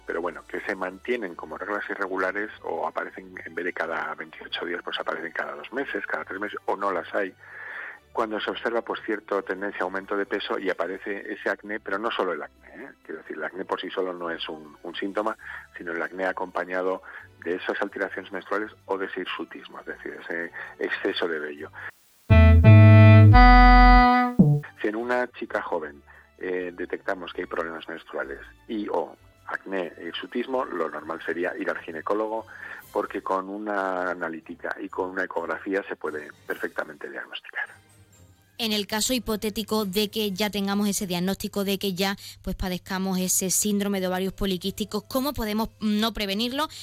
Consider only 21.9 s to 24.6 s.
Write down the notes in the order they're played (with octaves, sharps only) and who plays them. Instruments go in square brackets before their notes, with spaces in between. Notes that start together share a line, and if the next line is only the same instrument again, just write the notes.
[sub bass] E2 [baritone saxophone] A3
[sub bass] G#2 [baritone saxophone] A3
[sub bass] F1 [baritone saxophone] B3
[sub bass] D3